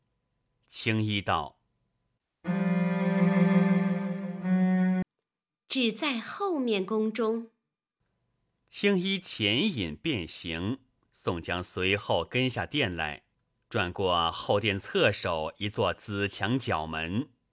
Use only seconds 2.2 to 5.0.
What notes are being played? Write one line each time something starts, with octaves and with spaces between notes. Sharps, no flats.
F3 G3
F#3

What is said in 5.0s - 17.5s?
：“只在后面宫中。”青衣前引便行，宋江随后跟下殿来，转过后殿侧首一座紫墙角门。